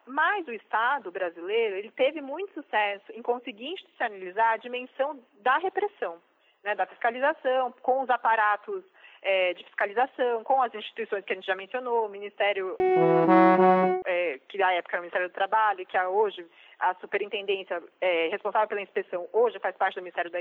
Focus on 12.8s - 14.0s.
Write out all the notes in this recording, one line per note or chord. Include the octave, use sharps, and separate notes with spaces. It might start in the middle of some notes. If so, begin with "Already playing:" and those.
Already playing: F#4
E3
F#3 E4
F#3 F#4